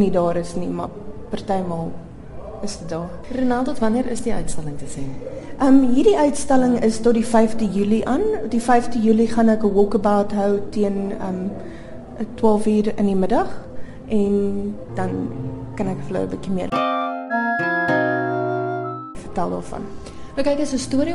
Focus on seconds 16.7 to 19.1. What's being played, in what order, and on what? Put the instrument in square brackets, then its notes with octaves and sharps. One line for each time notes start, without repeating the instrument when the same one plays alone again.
[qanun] C4 A4 D#5 [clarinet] F5 [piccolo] D6
[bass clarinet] A#3 [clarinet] F5 [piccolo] G#6
[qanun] F3 A5 [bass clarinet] E4
[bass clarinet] B2 [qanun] C4 D#4 A#4
[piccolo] E6